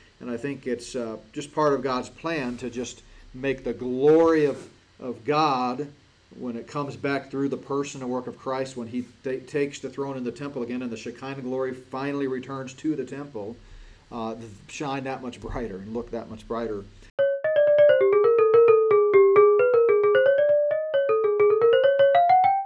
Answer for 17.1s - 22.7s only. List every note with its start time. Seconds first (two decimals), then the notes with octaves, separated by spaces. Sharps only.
17.19 C#5
17.44 D#5
17.56 D5
17.67 D5
17.78 D5
17.89 C5
18.01 G4
18.13 G#4
18.24 A#4
18.39 A4
18.54 A#4
18.68 A4
18.91 G#4
19.14 G4
19.36 G#4
19.59 B4
19.74 A#4
19.89 G#4
20.04 G#4
20.15 C5
20.26 C#5
20.38 D5
20.49 D5
20.71 D#5
20.94 C#5
21.09 A4
21.24 G#4
21.40 G#4
21.50 A4
21.62 A#4
21.73 C5
21.84 C#5
21.99 C#5
22.15 F5
22.29 F#5
22.44 G5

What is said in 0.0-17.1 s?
and I think it's uh, just part of God's plan to just make the glory of of God when it comes back through the person and work of Christ, when He takes the throne in the temple again, and the Shekinah glory finally returns to the temple, uh, shine that much brighter and look that much brighter